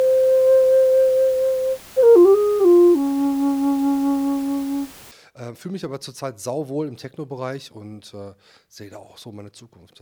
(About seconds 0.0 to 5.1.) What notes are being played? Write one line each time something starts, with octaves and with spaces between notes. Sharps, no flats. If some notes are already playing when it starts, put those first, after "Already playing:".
Already playing: C5
C5
A#4
F4
G4
G#4
G4
F4
C#4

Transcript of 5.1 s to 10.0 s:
Äh, Fühle mich aber zurzeit sauwohl im Techno-Bereich und äh, sehe da auch so meine Zukunft.